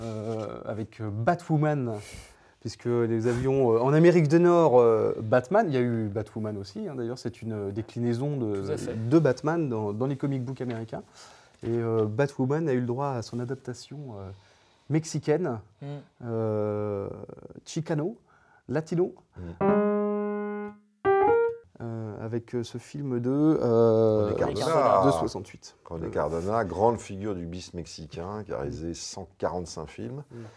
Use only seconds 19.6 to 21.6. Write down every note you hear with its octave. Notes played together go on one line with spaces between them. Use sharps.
G3
G#3
G4
G#4
A#4